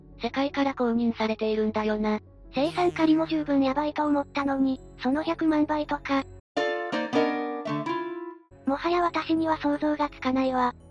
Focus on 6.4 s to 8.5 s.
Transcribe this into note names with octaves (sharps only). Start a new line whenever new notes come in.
F4 A4 D5 F5
A#3 D#4 C5 D5
B3 C#4 D4 A#4 D#5
D3 A3 E5
E4 F4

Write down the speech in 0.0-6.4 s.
世界から公認されているんだよな。生産仮も十分やばいと思ったのに、その100万倍とか、